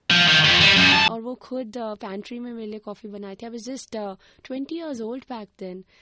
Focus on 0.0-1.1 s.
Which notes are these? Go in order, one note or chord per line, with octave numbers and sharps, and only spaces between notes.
F3
D#3
F2
G3
F#2
A5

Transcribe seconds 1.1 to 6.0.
और वो खुद पैंट्री uh, में मेरे लिए कॉफ़ी बनाए थे। I was just twenty years old back then